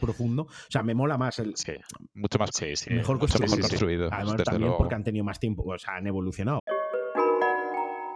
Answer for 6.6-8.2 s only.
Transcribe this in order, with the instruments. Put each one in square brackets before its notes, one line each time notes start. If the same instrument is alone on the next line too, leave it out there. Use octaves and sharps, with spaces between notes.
[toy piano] G4 C#5 D#5
B4
D4 D#4 F#4 A#4 G#5 B5
D5 F#5 B5
G5 A#5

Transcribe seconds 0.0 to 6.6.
profundo. O sea, me mola más el, Sí, mucho más sí, sí. mejor mucho construido. mejor construido. Además, también luego. porque han tenido más tiempo, o sea, han evolucionado.